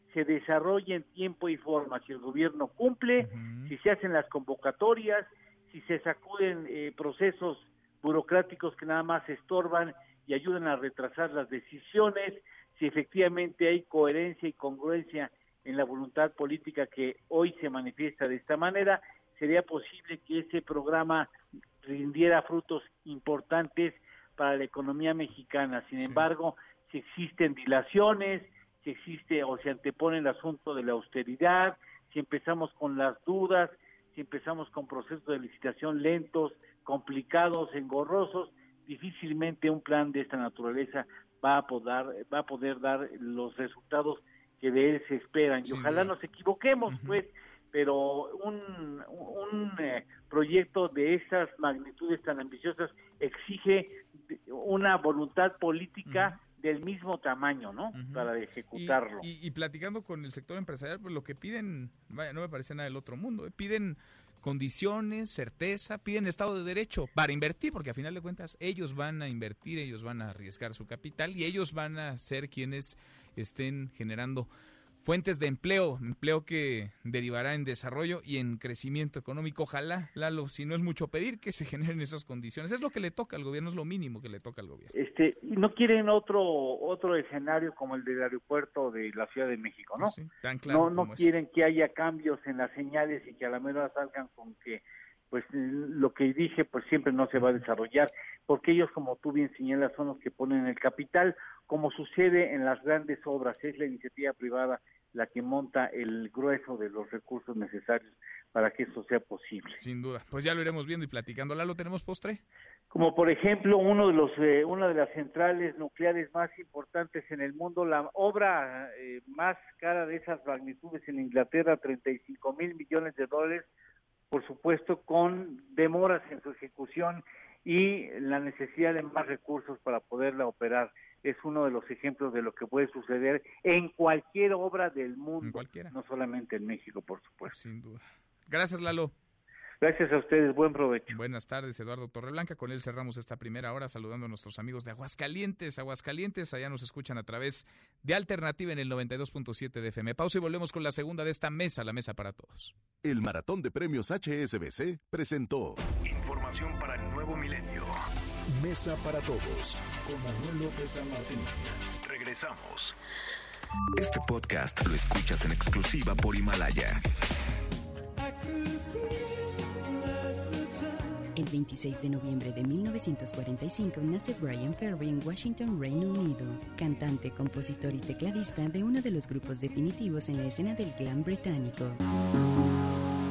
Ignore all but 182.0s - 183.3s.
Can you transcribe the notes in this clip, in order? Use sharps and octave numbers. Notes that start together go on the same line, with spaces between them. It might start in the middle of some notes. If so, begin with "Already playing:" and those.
Already playing: F#2
F#3
C#3
F#2